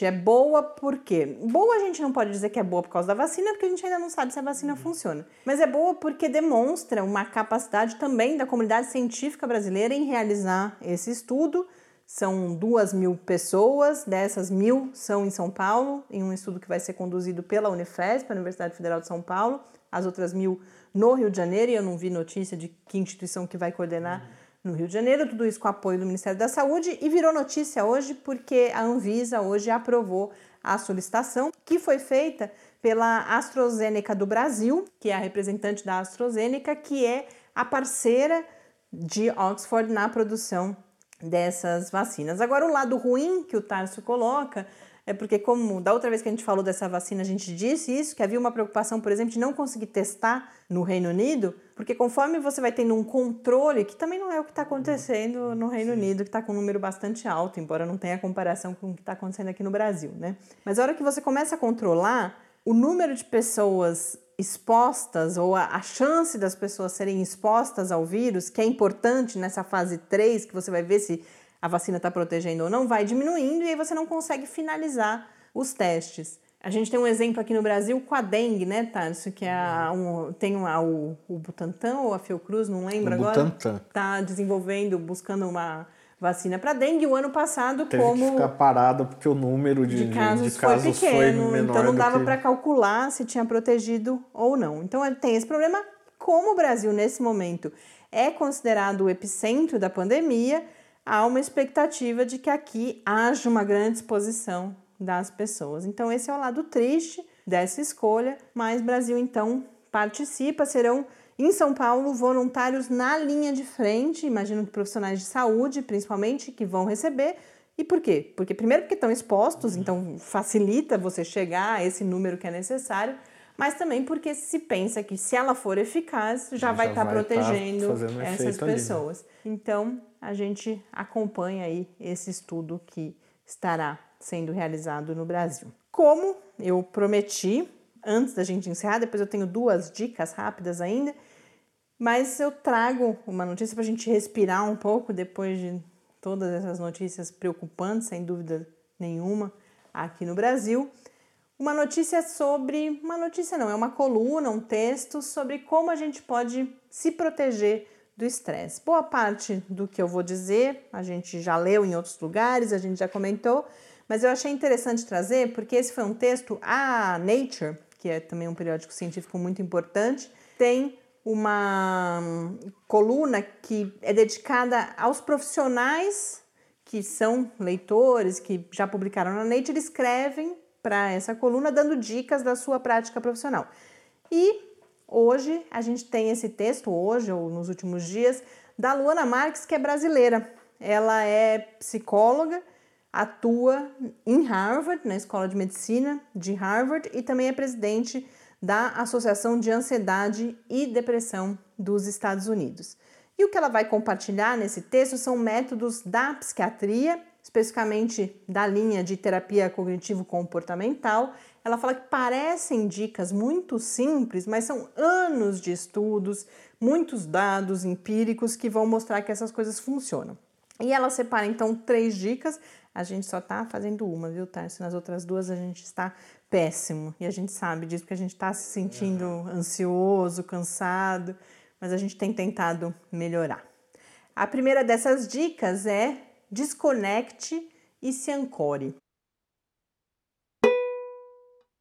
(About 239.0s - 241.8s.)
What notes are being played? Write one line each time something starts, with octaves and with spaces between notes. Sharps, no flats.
B4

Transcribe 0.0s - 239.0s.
É boa porque. Boa a gente não pode dizer que é boa por causa da vacina, porque a gente ainda não sabe se a vacina funciona. Mas é boa porque demonstra uma capacidade também da comunidade científica brasileira em realizar esse estudo são duas mil pessoas, dessas mil são em São Paulo, em um estudo que vai ser conduzido pela Unifesp, a Universidade Federal de São Paulo, as outras mil no Rio de Janeiro, e eu não vi notícia de que instituição que vai coordenar no Rio de Janeiro, tudo isso com apoio do Ministério da Saúde, e virou notícia hoje porque a Anvisa hoje aprovou a solicitação que foi feita pela AstraZeneca do Brasil, que é a representante da AstraZeneca, que é a parceira de Oxford na produção dessas vacinas. Agora, o lado ruim que o Tarso coloca é porque, como da outra vez que a gente falou dessa vacina, a gente disse isso, que havia uma preocupação, por exemplo, de não conseguir testar no Reino Unido, porque conforme você vai tendo um controle, que também não é o que está acontecendo no Reino Unido, que está com um número bastante alto, embora não tenha comparação com o que está acontecendo aqui no Brasil, né? Mas a hora que você começa a controlar, o número de pessoas expostas ou a, a, chance das pessoas serem expostas ao vírus, que é importante nessa fase 3, que você vai ver se a vacina está protegendo ou não, vai diminuindo e aí você não consegue finalizar os testes. A gente tem um exemplo aqui no Brasil com a dengue, né, Tarso? Que é a, um, tem uma, o, o Butantan ou a Fiocruz, não lembro o agora. Butantan. Está desenvolvendo, buscando uma vacina para dengue. O ano passado, Teve como. Que ficar parado porque o número de, de casos, de casos foi pequeno, foi então não dava que... para calcular se tinha protegido ou não. Então tem esse problema. Como o Brasil, nesse momento, é considerado o epicentro da pandemia, há uma expectativa de que aqui haja uma grande exposição das pessoas. Então, esse é o lado triste dessa escolha, mas Brasil, então, participa, serão em São Paulo, voluntários na linha de frente, imagino que profissionais de saúde, principalmente, que vão receber. E por quê? Porque primeiro porque estão expostos, então facilita você chegar a esse número que é necessário, mas também porque se pensa que se ela for eficaz, já, já vai estar tá protegendo tá essas pessoas. Ali, né? Então, a gente acompanha aí esse estudo que estará sendo realizado no Brasil. Como eu prometi, antes da gente encerrar, depois eu tenho duas dicas rápidas ainda. Mas eu trago uma notícia para a gente respirar um pouco depois de todas essas notícias preocupantes, sem dúvida nenhuma, aqui no Brasil. Uma notícia sobre. Uma notícia não, é uma coluna, um texto sobre como a gente pode se proteger do estresse. Boa parte do que eu vou dizer a gente já leu em outros lugares, a gente já comentou, mas eu achei interessante trazer porque esse foi um texto, a Nature, que é também um periódico científico muito importante, tem uma coluna que é dedicada aos profissionais que são leitores, que já publicaram na Nature, escrevem para essa coluna dando dicas da sua prática profissional. E hoje a gente tem esse texto, hoje ou nos últimos dias, da Luana Marques, que é brasileira. Ela é psicóloga, atua em Harvard, na Escola de Medicina de Harvard, e também é presidente da Associação de Ansiedade e Depressão dos Estados Unidos. E o que ela vai compartilhar nesse texto são métodos da psiquiatria, especificamente da linha de terapia cognitivo-comportamental. Ela fala que parecem dicas muito simples, mas são anos de estudos, muitos dados empíricos que vão mostrar que essas coisas funcionam. E ela separa então três dicas. A gente só tá fazendo uma, viu, Tarso? Nas outras duas a gente está péssimo. E a gente sabe disso porque a gente está se sentindo ansioso, cansado, mas a gente tem tentado melhorar. A primeira dessas dicas é desconecte e se ancore.